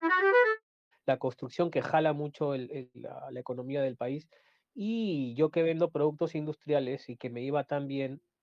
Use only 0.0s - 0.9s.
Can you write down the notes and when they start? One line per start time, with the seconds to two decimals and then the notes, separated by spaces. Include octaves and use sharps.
0.01 E4
0.08 F#4
0.20 G4
0.32 B4
0.44 A4